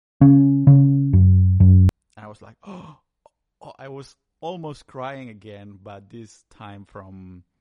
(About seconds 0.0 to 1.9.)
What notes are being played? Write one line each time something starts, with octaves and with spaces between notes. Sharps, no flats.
C#3 C#4
C#3
F#2
F#2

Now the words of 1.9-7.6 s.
and i was like oh, oh, i was almost crying again but this time from